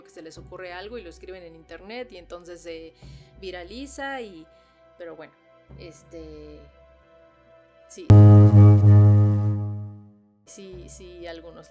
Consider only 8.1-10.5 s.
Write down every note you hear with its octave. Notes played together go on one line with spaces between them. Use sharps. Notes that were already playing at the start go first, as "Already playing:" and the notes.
Already playing: G#2
G#2
G#2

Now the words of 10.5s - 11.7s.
sí, sí, algunos